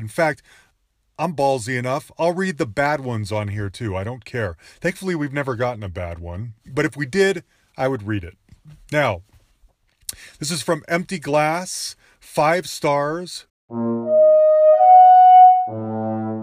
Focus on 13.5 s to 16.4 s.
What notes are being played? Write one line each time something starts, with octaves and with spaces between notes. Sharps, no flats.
A#2
D#5
F#5
A2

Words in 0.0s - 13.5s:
In fact, I'm ballsy enough. I'll read the bad ones on here too. I don't care. Thankfully, we've never gotten a bad one. But if we did, I would read it. Now, this is from Empty Glass. Five stars.